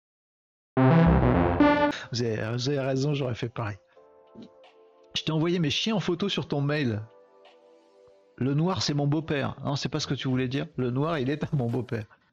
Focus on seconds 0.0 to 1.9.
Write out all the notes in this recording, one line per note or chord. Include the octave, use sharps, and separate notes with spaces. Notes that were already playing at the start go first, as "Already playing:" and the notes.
C3
E3
C2
B1
F2
D4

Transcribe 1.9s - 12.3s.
Vous avez raison, j'aurais fait pareil. Je t'ai envoyé mes chiens en photo sur ton mail. Le noir, c'est mon beau-père. Non, c'est pas ce que tu voulais dire. Le noir, il est à mon beau-père.